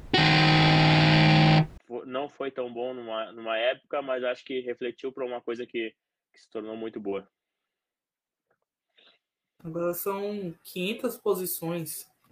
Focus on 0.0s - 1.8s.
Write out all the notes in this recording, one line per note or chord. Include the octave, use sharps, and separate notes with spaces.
D#3 F#4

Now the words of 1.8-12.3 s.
não foi tão bom numa, numa época, mas acho que refletiu para uma coisa que, que se tornou muito boa. Agora são 500 posições